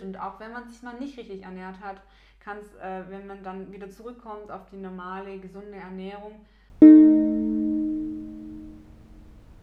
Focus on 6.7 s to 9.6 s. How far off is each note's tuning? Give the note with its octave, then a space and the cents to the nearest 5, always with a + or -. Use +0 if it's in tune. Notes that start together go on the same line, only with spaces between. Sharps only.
A3 +0 D#4 -10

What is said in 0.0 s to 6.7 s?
Und auch wenn man sich mal nicht richtig ernährt hat, kann es, äh, wenn man dann wieder zurückkommt auf die normale, gesunde Ernährung,